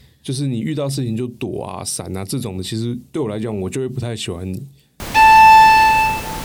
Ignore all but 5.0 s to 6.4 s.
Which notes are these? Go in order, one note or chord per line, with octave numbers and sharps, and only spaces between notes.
A5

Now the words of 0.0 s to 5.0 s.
就是你遇到事情就躲啊、闪啊这种的，其实对我来讲，我就会不太喜欢你。